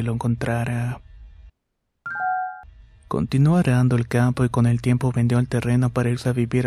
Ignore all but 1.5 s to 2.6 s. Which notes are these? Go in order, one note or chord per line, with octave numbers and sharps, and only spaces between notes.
F#5 G#5 F6 G6